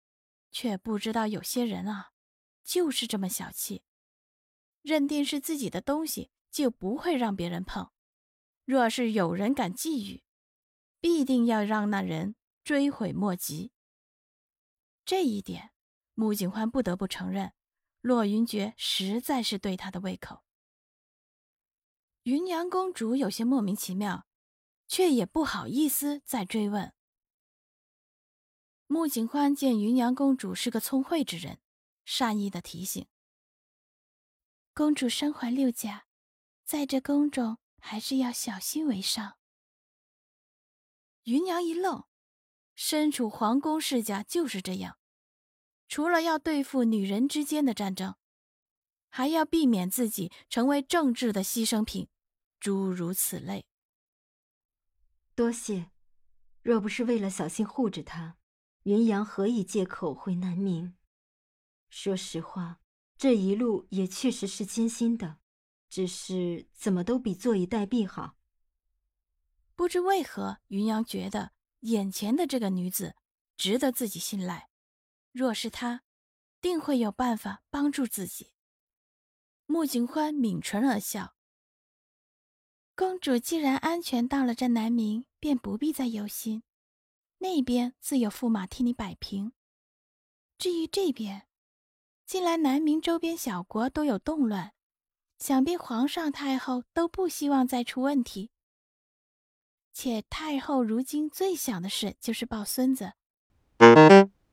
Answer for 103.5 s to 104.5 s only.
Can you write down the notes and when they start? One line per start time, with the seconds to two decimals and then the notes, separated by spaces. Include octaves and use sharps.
103.81 A#2
103.95 D#3
104.09 G3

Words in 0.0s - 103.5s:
却不知道有些人啊，就是这么小气，认定是自己的东西就不会让别人碰。若是有人敢觊觎，必定要让那人追悔莫及。这一点，穆景欢不得不承认，洛云珏实在是对他的胃口。云阳公主有些莫名其妙，却也不好意思再追问。穆景欢见云阳公主是个聪慧之人，善意的提醒：“公主身怀六甲，在这宫中还是要小心为上。”云阳一愣。身处皇宫世家就是这样，除了要对付女人之间的战争，还要避免自己成为政治的牺牲品，诸如此类。多谢，若不是为了小心护着他，云阳何以借口回南明？说实话，这一路也确实是艰辛的，只是怎么都比坐以待毙好。不知为何，云阳觉得。眼前的这个女子值得自己信赖，若是她，定会有办法帮助自己。穆景欢抿唇而笑。公主既然安全到了这南明，便不必再忧心。那边自有驸马替你摆平。至于这边，近来南明周边小国都有动乱，想必皇上太后都不希望再出问题。且太后如今最想的事就是抱孙子，